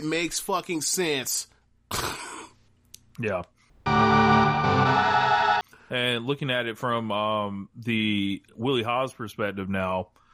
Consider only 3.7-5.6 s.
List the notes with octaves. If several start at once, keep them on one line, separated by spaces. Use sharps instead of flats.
D2 A2 G4 F#5 A#5 D6
G2 C3 A4 F#5 D6
G#4 E5 F#5 A5 A#5